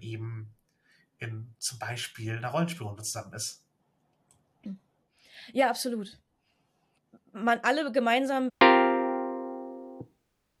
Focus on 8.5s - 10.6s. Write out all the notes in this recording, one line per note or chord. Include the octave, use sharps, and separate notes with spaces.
C4 F4 G4 A#4